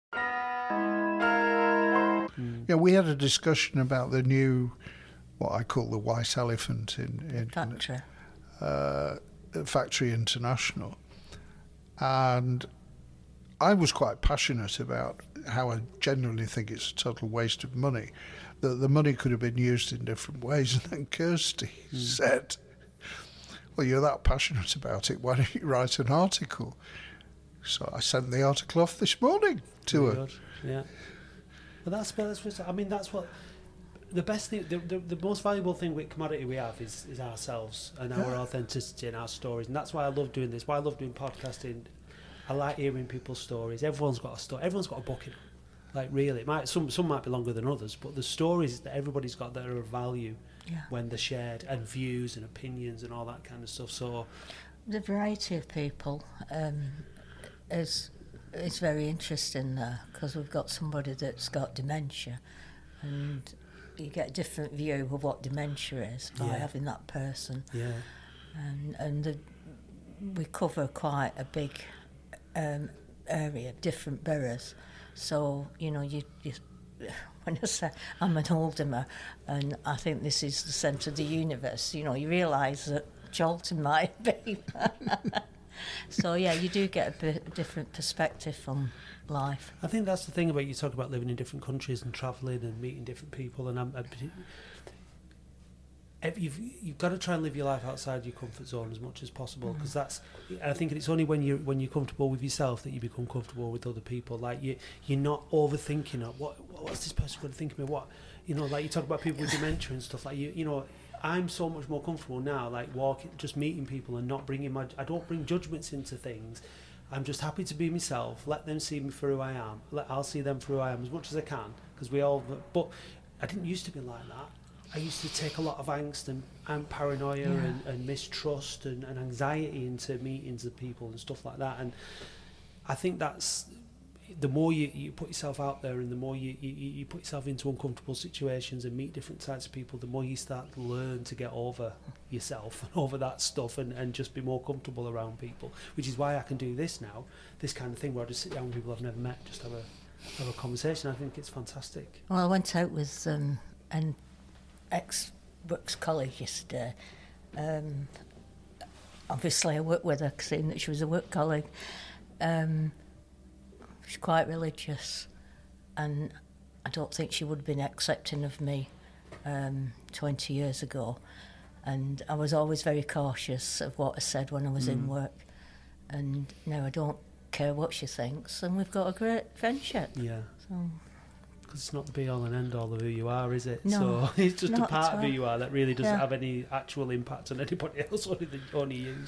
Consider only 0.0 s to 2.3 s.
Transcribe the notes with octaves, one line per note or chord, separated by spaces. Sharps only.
B3 F6 A#6
G#3 E4
A#4 F5 F6
C5 F#5 A#5 C6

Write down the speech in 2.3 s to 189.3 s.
You know, we had a discussion about the new, what I call the white elephant in, in Factory. uh, Factory International, and I was quite passionate about how I genuinely think it's a total waste of money. That the money could have been used in different ways. And then Kirsty hmm. said, "Well, you're that passionate about it. Why don't you write an article?" So I sent the article off this morning to Very her. good, Yeah. But that's, but that's what, I mean, that's what the best thing, the, the, the most valuable thing with commodity we have is, is ourselves and our Yeah. authenticity and our stories. And that's why I love doing this, why I love doing podcasting. I like hearing people's stories. Everyone's got a story, everyone's got a book in them. Like, really, it might, some, some might be longer than others, but the stories that everybody's got that are of value Yeah. when they're shared, and views and opinions and all that kind of stuff. So, The variety of people um, is is very interesting there because we've got somebody that's got dementia, and you get a different view of what dementia is by Yeah. having that person, yeah. and and the, we cover quite a big um, area, different boroughs. So you know you. you when I say I'm an Oldhamer and I think this is the centre of the universe, you know, you realise that Chorlton might be. so yeah, you do get a bit different perspective from life. I think that's the thing about you talk about living in different countries and travelling and meeting different people, and I'm, ev- you've you've got to try and live your life outside your comfort zone as much as possible mm-hmm. because that's. I think it's only when you when you're comfortable with yourself that you become comfortable with other people. Like you you're not overthinking it. What what's this person going to think of me? What you know, like you talk about people with dementia and stuff. Like you you know. I'm so much more comfortable now, like walking, just meeting people and not bringing my. I don't bring judgments into things. I'm just happy to be myself. Let them see me for who I am. Let, I'll see them for who I am as much as I can because we all. But I didn't used to be like that. I used to take a lot of angst and, and paranoia Yeah. and, and mistrust and, and anxiety into meetings of people and stuff like that. And I think that's the more you, you put yourself out there and the more you, you, you put yourself into uncomfortable situations and meet different types of people, the more you start to learn to get over yourself and over that stuff and, and just be more comfortable around people. Which is why I can do this now, this kind of thing where I just sit down with people I've never met, just have a have a conversation. I think it's fantastic. Well, I went out with um, an ex works colleague yesterday. Um, obviously, I worked with her, seeing that she was a work colleague. Um, she's quite religious, and I don't think she would have been accepting of me um, 20 years ago. And I was always very cautious of what I said when I was in work. And now I don't care what she thinks, and we've got a great friendship. Yeah. So. Because it's not the be all and end all of who you are, is it? No, so it's just a part of who you are that really doesn't Yeah. have any actual impact on anybody else, only, the, only you.